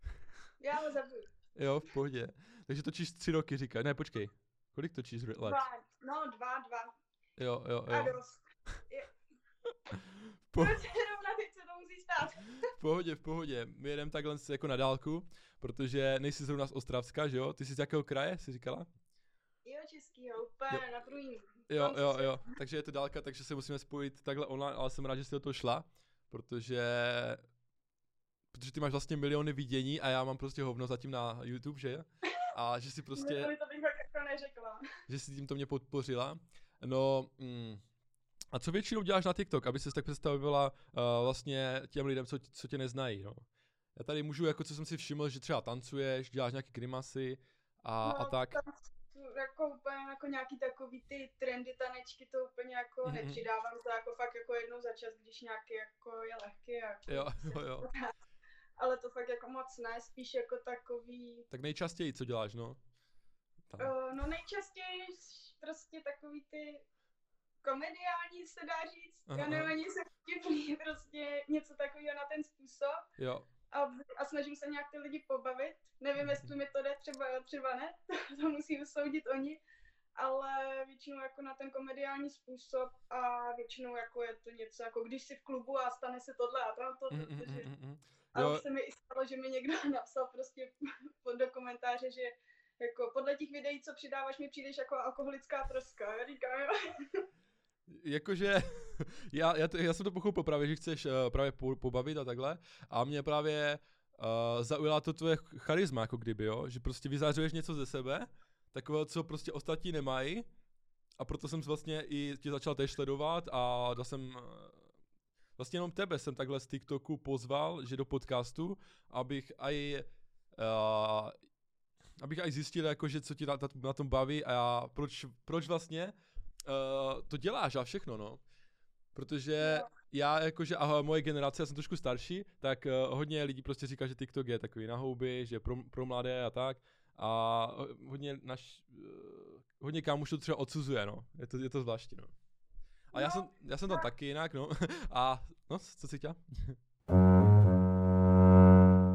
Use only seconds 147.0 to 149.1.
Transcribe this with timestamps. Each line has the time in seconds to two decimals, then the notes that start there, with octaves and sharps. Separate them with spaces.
147.10 F#2
147.40 G#2
147.70 F#2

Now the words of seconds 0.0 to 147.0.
Já ho zabiju. Jo, v pohodě. Takže točíš tři roky, říká. Ne, počkej. Kolik točíš let? Dva. No, dva, dva. Jo, jo, jo. A dost. Po... teď se to musí stát. v pohodě, v pohodě. My jedeme takhle jako na dálku, protože nejsi zrovna z Ostravska, že jo? Ty jsi z jakého kraje, jsi říkala? Jo, českýho, úplně jo. na první. Jo, jo, jo. Takže je to dálka, takže se musíme spojit takhle online, ale jsem rád, že jsi do toho šla, protože protože ty máš vlastně miliony vidění a já mám prostě hovno zatím na YouTube, že? A že si prostě... to bych jako neřekla. Že si tím to mě podpořila. No, mm, a co většinou děláš na TikTok, aby se tak představila uh, vlastně těm lidem, co, co tě neznají, no? Já tady můžu, jako co jsem si všiml, že třeba tancuješ, děláš nějaké grimasy a, no, a tak. Tam, jako úplně jako nějaký takový ty trendy tanečky, to úplně jako mm-hmm. nepřidávám, to jako fakt jako jednou za čas, když nějaký jako je lehký. Jako jo, jo, jo ale to fakt jako moc ne, spíš jako takový... Tak nejčastěji, co děláš, no? Uh, no nejčastěji prostě takový ty komediální se dá říct, aha, já nevím ani se vtipný, prostě něco takového na ten způsob. Jo. A, a snažím se nějak ty lidi pobavit. Nevím, jestli mi to jde, třeba, třeba ne, to, to musí usoudit oni, ale většinou jako na ten komediální způsob a většinou jako je to něco jako když si v klubu a stane se tohle a to, to, mm, protože... Mm. A už se mi i stalo, že mi někdo napsal prostě do komentáře, že jako podle těch videí, co přidáváš, mi přijdeš jako alkoholická troska. Já říkám, jo. Jakože, já, já, to, já jsem to pochopil právě, že chceš uh, právě po, pobavit a takhle. A mě právě uh, zaujala to tvoje charisma, jako kdyby, jo, že prostě vyzářuješ něco ze sebe, takové, co prostě ostatní nemají. A proto jsem vlastně i tě začal též sledovat a dal jsem vlastně jenom tebe jsem takhle z TikToku pozval, že do podcastu, abych aj uh, abych aj zjistil, jako, že co ti na, na tom baví a proč, proč vlastně uh, to děláš a všechno, no. Protože no. já jakože, a moje generace, já jsem trošku starší, tak uh, hodně lidí prostě říká, že TikTok je takový na houby, že pro, pro mladé a tak. A hodně naš, uh, hodně kámošů třeba odsuzuje, no. Je to, je to zvláštní, no. A já, no, jsem, já jsem tam no. taky jinak, no. A no, co jsi chtěla?